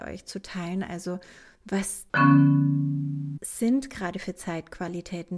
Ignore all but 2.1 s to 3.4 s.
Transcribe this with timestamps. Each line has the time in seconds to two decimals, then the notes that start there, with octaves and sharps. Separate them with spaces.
2.14 D3 F3 B3 C#4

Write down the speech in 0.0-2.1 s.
euch zu teilen. Also was